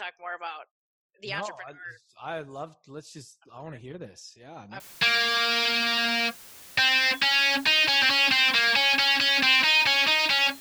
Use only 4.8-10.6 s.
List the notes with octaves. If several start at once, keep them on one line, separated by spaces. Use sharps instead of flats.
A#3
C4
C#4
D#4
C#4
C4
C#4
C4
A#3
C#4
C#4
C#4
C4
D#4
C#4
D#4
C#4